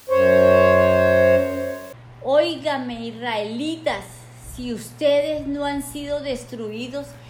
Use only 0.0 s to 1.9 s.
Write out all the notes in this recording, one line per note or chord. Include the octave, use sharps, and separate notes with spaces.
F#2 C5 C#5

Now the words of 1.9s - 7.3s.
Óigame israelitas, si ustedes no han sido destruidos,